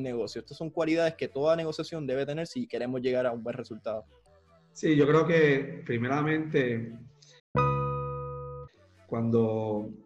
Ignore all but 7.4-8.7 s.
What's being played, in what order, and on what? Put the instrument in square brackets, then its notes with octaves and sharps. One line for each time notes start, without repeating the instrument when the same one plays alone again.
[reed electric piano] C#2 B4 D#6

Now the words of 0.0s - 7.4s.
negocio. Estas son cualidades que toda negociación debe tener si queremos llegar a un buen resultado. Sí, yo creo que primeramente